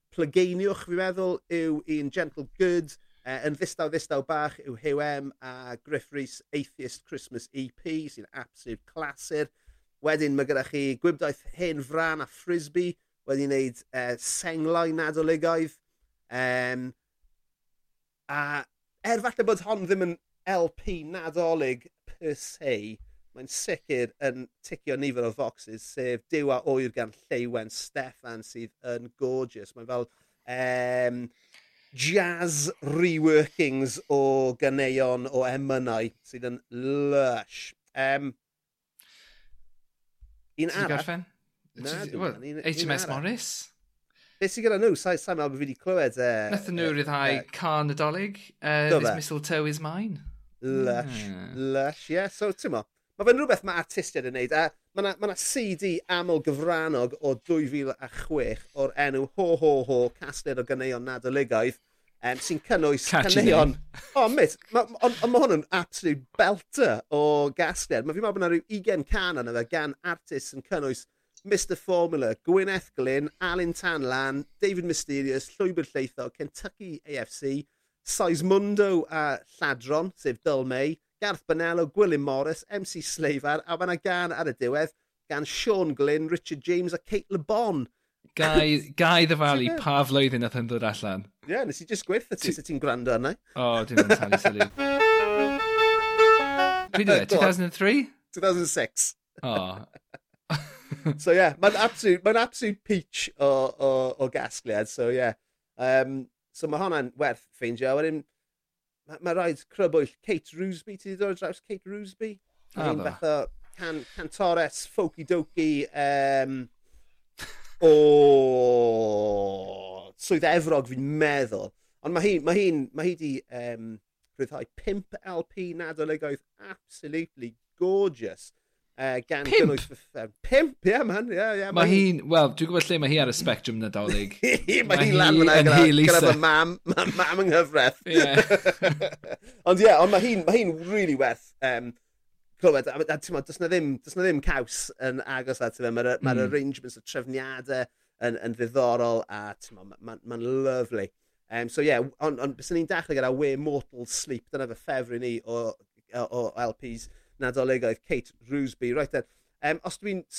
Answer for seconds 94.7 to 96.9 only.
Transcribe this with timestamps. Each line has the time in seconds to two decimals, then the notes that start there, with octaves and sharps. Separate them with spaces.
94.78 C#4
94.98 A4
95.18 G#3
95.37 C#4
95.58 A4
95.78 A4
95.98 A4
96.17 A4
96.38 C#4
96.57 F#4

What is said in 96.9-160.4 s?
Pryd 2003? 2006. O. Oh. so ie, yeah, mae'n absolute, mae absolute peach o, o, o gasgliad, so ie. Yeah. Um, so mae hwnna'n werth ffeindio. Wedyn, mae ma rhaid crybwyll Kate Roosby, ti wedi dod draws Kate Roosby? Yr un fath o can, cantores folky doki um, o Swydd Efrog fi'n meddwl. Ond mae hi, mae hi, mae hi di um, rhyddhau 5 LP nadolygoedd absolutely gorgeous. Uh, gan pimp. gynnwys ffeffem. Pimp, ie yeah, man, ie, yeah, ie. Yeah, mae hi'n, wel, dwi'n gwybod lle mae hi ar y spectrum nadolig. mae hi'n lan fyna gyda, gyda fy mam, mam, mam yng nghyfraith. Ond ie, yeah, ond mae hi'n ma hi really werth um, clywed, a, a ti'n does na ddim, does na ddim caws yn agos at fe, mae'r mm. ma arrangements y trefniadau yn, yn ddiddorol a mae'n ma, ma, ma lovely. Um, so ie, yeah, ond on, bys ni'n dechrau gyda We Mortal Sleep, dyna fy ffefru ni o, o, o LPs nadoligaidd Kate Roosby. Right then, um, os dwi'n